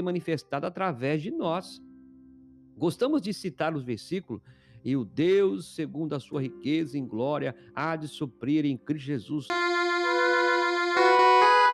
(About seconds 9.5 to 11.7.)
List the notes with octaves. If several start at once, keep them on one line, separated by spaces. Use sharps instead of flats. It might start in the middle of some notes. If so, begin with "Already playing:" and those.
Already playing: F4
B4
F#4 B4
F#4
G#4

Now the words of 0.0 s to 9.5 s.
manifestada através de nós. Gostamos de citar os versículos e o Deus, segundo a sua riqueza em glória, há de suprir em Cristo Jesus